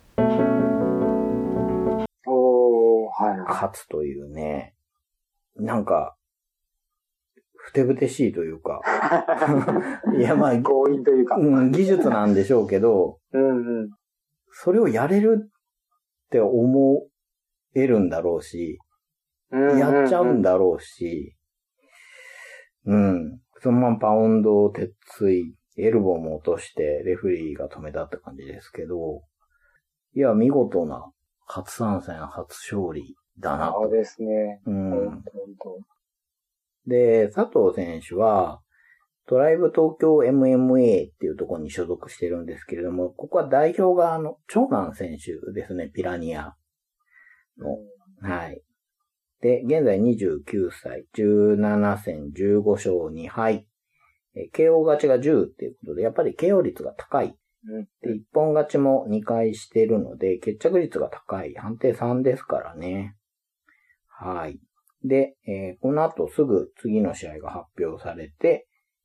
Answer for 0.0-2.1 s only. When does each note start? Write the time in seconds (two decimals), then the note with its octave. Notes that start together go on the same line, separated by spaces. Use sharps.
0.18 B2 A3
0.39 A3 C#4
0.46 B2
0.59 A3
0.74 B2
0.81 F#3 B3
1.02 B1 A3
1.31 B2
1.45 F#3
1.56 B1 A3
1.68 F#3
1.86 A3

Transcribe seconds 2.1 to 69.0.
おー、はい、はい。勝つというね、なんか、ふてぶてしいというか、いやまあ、強引というか。うん、技術なんでしょうけど、うん、うん。それをやれるって思えるんだろうし、やっちゃうんだろうし、うん。そのままパウンドを鉄槌、エルボーも落として、レフェリーが止めたって感じですけど、いや、見事な初参戦、初勝利だなと。そうですね。う本ん。当本当で、佐藤選手は、トライブ東京 MMA っていうところに所属してるんですけれども、ここは代表があの、長男選手ですね、ピラニア の。はい。で、現在29歳、17戦15勝2敗。えー KO 勝ちが10っていうことで、やっぱり KO 率が高い。で、一本勝ちも2回してるので、決着率が高い。判定3ですからね。はい。で、えーこの後すぐ次の試合が発表されて、